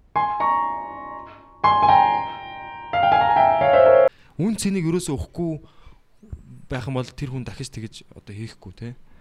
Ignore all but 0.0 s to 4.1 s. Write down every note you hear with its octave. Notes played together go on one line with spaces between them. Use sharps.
G#5 C6
A#5 C#6
G#5 C6
G#5
G5 A#5
F5
G5
F5 G#5
A#5
G#5
E5 G5
C#5 F5
C5 E5
A#4 C#5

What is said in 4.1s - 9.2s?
Үн цэнийг ерөөсөө өгөхгүй байх юм бол тэр хүн дахиж тэгэж одоо хийхгүй те.